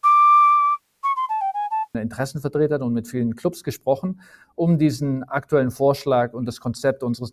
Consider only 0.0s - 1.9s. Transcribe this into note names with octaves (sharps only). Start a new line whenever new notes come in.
D6
C#6
C6
A5
G5
G#5
A5